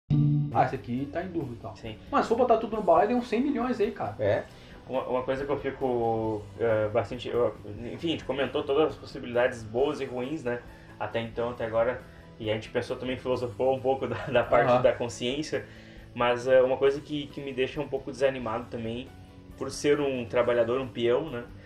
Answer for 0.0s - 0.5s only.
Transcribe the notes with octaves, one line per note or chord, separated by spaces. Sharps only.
D3 A#3 D4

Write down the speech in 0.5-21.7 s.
Ah, esse aqui tá em dúvida e tal. Sim. Mas se for botar tudo no balaio, tem uns 100 milhões aí, cara. É. Uma, uma coisa que eu fico eh, bastante. eu- enfim, a gente comentou todas as possibilidades boas e ruins, né? Até então, até agora. E a gente pensou também, filosofou um pouco da, da parte Aham. da consciência. Mas eh, uma coisa que, que me deixa um pouco desanimado também, por ser um trabalhador, um peão, né?